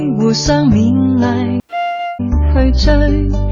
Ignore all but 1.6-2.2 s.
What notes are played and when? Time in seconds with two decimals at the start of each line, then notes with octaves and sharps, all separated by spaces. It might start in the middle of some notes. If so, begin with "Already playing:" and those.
1.71 F5